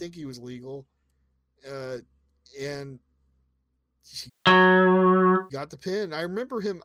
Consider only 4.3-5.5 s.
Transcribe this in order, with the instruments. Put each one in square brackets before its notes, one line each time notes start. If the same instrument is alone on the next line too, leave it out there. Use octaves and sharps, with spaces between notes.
[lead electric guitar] F#3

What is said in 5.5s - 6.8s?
got the pin. I remember him.